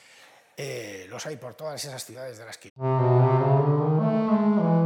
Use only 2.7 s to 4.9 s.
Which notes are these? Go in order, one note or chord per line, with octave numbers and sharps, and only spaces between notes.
C3
B2
C3
C#3
D3
D#3
A3
G#3
E3